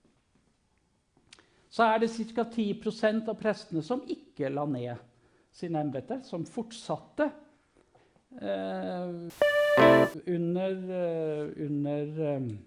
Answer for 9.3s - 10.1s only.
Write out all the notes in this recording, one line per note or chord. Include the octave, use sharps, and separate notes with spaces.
D5
C3 A3 E4